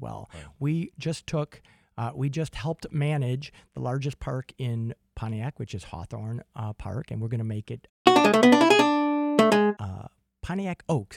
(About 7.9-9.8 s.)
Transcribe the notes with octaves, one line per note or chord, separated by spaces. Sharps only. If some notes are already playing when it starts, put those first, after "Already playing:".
F#4
D4
G#3
A3
B3
D4
E4
G#4
D4
A3
G#3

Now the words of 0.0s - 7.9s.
well. Right. We just took Uh, we just helped manage the largest park in Pontiac, which is Hawthorne uh, Park, and we're going to make it